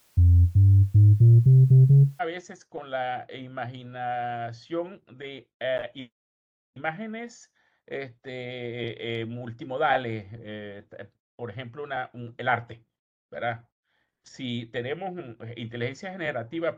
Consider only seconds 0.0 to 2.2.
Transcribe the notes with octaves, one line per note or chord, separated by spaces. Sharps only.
F2
G2
G#2
A#2
C3
C3
C#3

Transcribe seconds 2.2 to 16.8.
a veces con la imaginación de eh, imágenes este, eh, multimodales, por ejemplo, una, el arte, ¿verdad? Si tenemos inteligencia generativa